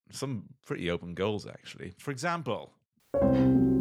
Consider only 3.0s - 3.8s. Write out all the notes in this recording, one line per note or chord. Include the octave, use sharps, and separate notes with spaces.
C#5
C2 C4 C5
C3
F#3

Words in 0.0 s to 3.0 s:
Some pretty open goals, actually. For example,